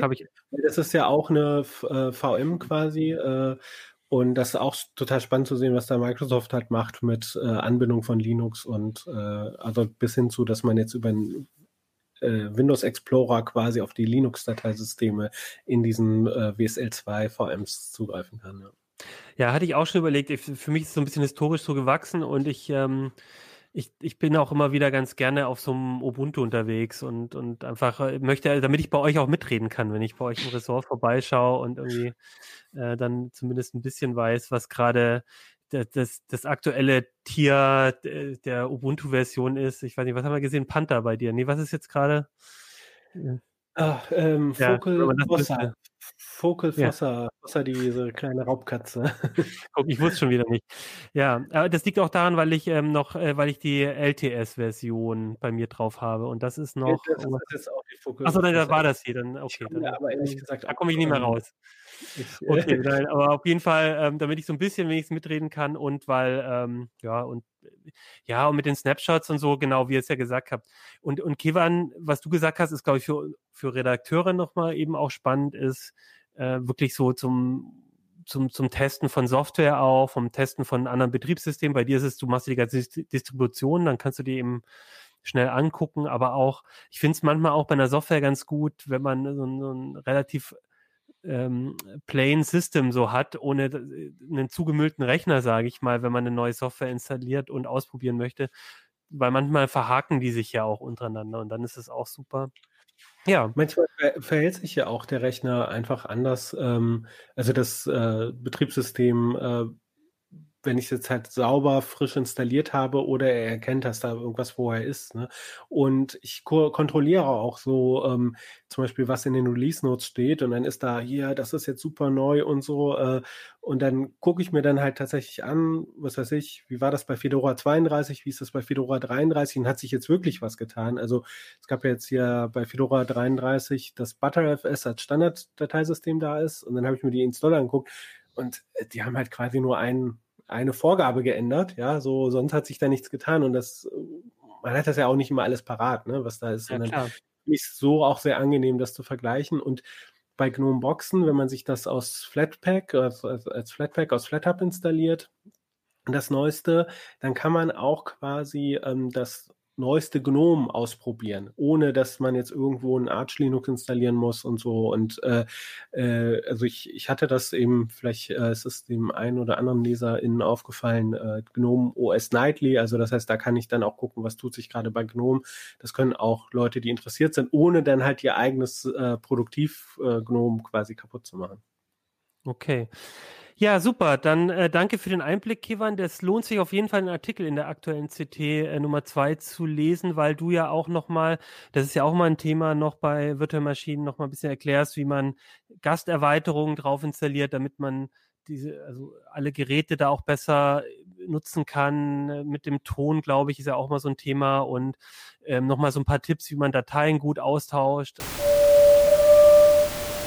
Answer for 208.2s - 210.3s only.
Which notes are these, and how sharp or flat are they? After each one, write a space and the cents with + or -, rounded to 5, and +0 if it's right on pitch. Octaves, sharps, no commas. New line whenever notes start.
D5 -20
D5 +10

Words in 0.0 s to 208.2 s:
Äh, mhm, das ist ja auch eine äh, VM quasi. Äh, und das ist auch total spannend zu sehen, was da Microsoft halt macht mit äh, Anbindung von Linux und äh, also bis hin zu, dass man jetzt über ein äh, Windows Explorer quasi auf die Linux-Dateisysteme in diesen äh, WSL2 VMs zugreifen kann. Ja. ja, hatte ich auch schon überlegt. Für mich ist es so ein bisschen historisch so gewachsen und ich ähm, ich, ich bin auch immer wieder ganz gerne auf so einem Ubuntu unterwegs und, und einfach äh, möchte, damit ich bei euch auch mitreden kann, wenn ich bei euch im Ressort vorbeischaue und irgendwie äh, dann zumindest ein bisschen weiß, was gerade das, das, aktuelle Tier der Ubuntu-Version ist. Ich weiß nicht, was haben wir gesehen? Panther bei dir. Nee, was ist jetzt gerade? Ach, ähm, Focal ja, Focal Fossa, ja. Fossa, diese kleine Raubkatze. Guck, ich wusste schon wieder nicht. Ja, aber das liegt auch daran, weil ich ähm, noch, äh, weil ich die LTS-Version bei mir drauf habe und das ist noch. Das, das ist auch die Focal Achso, dann da war das hier, dann okay. Dann, ja, aber ehrlich gesagt, da komme ich nicht mehr raus. Ich, äh, okay, nein, aber auf jeden Fall, ähm, damit ich so ein bisschen wenigstens mitreden kann und weil, ähm, ja, und ja, und mit den Snapshots und so, genau wie ihr es ja gesagt habt. Und, und Kivan, was du gesagt hast, ist, glaube ich, für, für Redakteure nochmal eben auch spannend ist, äh, wirklich so zum zum, zum Testen von Software auch, vom Testen von anderen Betriebssystemen. Bei dir ist es, du machst die ganze Distribution, dann kannst du die eben schnell angucken, aber auch, ich finde es manchmal auch bei einer Software ganz gut, wenn man so, so ein relativ ähm, Plain System so hat, ohne einen zugemüllten Rechner, sage ich mal, wenn man eine neue Software installiert und ausprobieren möchte, weil manchmal verhaken die sich ja auch untereinander und dann ist es auch super. Ja. Manchmal verhält sich ja auch der Rechner einfach anders. Ähm, also das äh, Betriebssystem äh, wenn ich es jetzt halt sauber frisch installiert habe oder er erkennt, dass da irgendwas vorher ist. Ne? Und ich ko kontrolliere auch so ähm, zum Beispiel, was in den Release Notes steht und dann ist da hier, das ist jetzt super neu und so. Äh, und dann gucke ich mir dann halt tatsächlich an, was weiß ich, wie war das bei Fedora 32, wie ist das bei Fedora 33 und hat sich jetzt wirklich was getan. Also es gab ja jetzt hier bei Fedora 33 das ButterFS als Standarddateisystem da ist und dann habe ich mir die Installer angeguckt und äh, die haben halt quasi nur einen eine Vorgabe geändert, ja, so sonst hat sich da nichts getan und das, man hat das ja auch nicht immer alles parat, ne, was da ist, ja, sondern ist so auch sehr angenehm, das zu vergleichen. Und bei GNOME Boxen, wenn man sich das aus Flatpak, also als Flatpak aus FlatHub installiert, das Neueste, dann kann man auch quasi ähm, das neueste GNOME ausprobieren, ohne dass man jetzt irgendwo ein Arch Linux installieren muss und so. Und äh, äh, also ich, ich hatte das eben, vielleicht äh, ist es dem einen oder anderen LeserInnen aufgefallen, äh, GNOME OS Nightly, also das heißt, da kann ich dann auch gucken, was tut sich gerade bei GNOME. Das können auch Leute, die interessiert sind, ohne dann halt ihr eigenes äh, Produktiv-GNOME äh, quasi kaputt zu machen. Okay. Ja, super. Dann äh, danke für den Einblick, Kivan. Das lohnt sich auf jeden Fall, einen Artikel in der aktuellen CT äh, Nummer zwei zu lesen, weil du ja auch nochmal, das ist ja auch mal ein Thema, noch bei Virtual Maschinen noch mal ein bisschen erklärst, wie man Gasterweiterungen drauf installiert, damit man diese, also alle Geräte da auch besser nutzen kann. Mit dem Ton, glaube ich, ist ja auch mal so ein Thema und ähm, nochmal so ein paar Tipps, wie man Dateien gut austauscht.